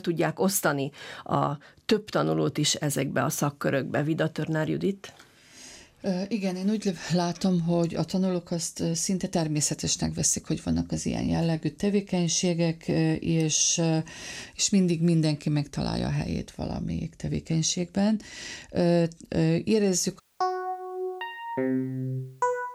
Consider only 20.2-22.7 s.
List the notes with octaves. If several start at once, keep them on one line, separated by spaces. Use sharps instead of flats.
F#4
A#5
C3
B4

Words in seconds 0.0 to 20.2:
tudják osztani a több tanulót is ezekbe a szakkörökbe. Vida Törnár Judit? Igen, én úgy látom, hogy a tanulók azt szinte természetesnek veszik, hogy vannak az ilyen jellegű tevékenységek, és, és mindig mindenki megtalálja a helyét valamelyik tevékenységben. Érezzük